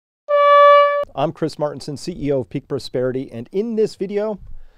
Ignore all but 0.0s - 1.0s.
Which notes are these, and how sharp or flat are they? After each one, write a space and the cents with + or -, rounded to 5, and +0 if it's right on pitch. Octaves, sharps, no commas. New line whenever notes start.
D5 -30